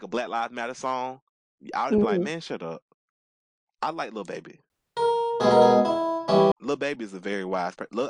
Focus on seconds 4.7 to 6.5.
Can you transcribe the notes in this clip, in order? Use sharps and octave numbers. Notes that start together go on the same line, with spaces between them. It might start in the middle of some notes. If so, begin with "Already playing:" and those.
A#4
B2 G#3 B3 G#4
A#4
G#4
E4
E3 G3 C#4 E4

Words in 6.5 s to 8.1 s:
Lil Baby is a very wise person.